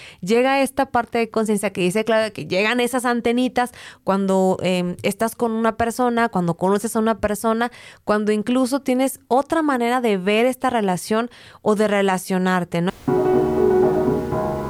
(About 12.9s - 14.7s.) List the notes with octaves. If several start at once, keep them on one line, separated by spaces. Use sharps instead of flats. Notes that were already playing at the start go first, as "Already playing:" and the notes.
C#3 F#4
D#4
F#4
D#2
G#3 F#4
F#4
D#2 D#4
D#4
C#3
C#2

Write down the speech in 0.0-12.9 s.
llega esta parte de conciencia que dice, claro, que llegan esas antenitas cuando em, estás con una persona, cuando conoces a una persona, cuando incluso tienes otra manera de ver esta relación o de relacionarte, ¿no?